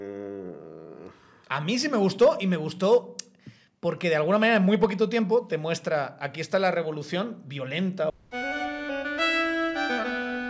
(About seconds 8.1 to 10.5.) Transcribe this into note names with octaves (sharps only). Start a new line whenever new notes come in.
B3 F#5
C#4
D4
C#4
D4
E4 E5
D4 G5
B3
A3
B3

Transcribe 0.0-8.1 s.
A mí sí me gustó y me gustó porque de alguna manera en muy poquito tiempo te muestra, aquí está la revolución, violenta,